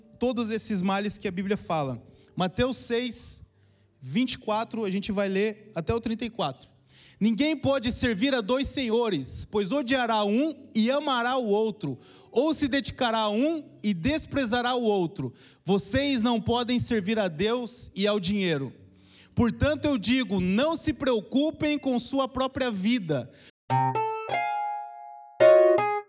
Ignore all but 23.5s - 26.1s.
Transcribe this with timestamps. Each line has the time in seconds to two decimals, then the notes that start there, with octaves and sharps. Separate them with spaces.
23.70 C3
23.95 A4
24.29 F5 G5 G#5
25.40 F4 F#4 C#5 D#5
25.78 G#4